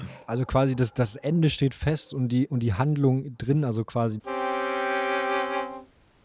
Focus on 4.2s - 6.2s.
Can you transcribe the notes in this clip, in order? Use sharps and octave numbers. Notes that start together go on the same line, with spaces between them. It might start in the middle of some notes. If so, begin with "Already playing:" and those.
C4 C#4 G4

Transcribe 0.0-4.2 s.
also quasi das, das Ende steht fest und die, und die Handlung drin, also quasi